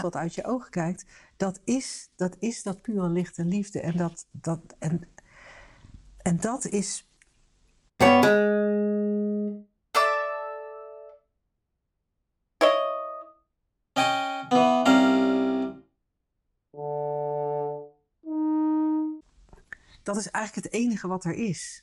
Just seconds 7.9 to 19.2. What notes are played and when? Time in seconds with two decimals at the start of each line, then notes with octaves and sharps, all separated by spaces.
8.00 G2 B3 C#5
8.23 G#3
9.95 A4 D5 E5 D6
12.61 E4 C#5 D#5
13.96 C#4 D#5 G5 G#5 C#6
14.51 E3 B3
14.86 C2 G3 C#4 F5 A#5
16.76 D3
18.26 D#4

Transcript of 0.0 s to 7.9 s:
wat uit je ogen kijkt, dat is dat, is dat pure licht en liefde. En dat, dat, en, en dat, is,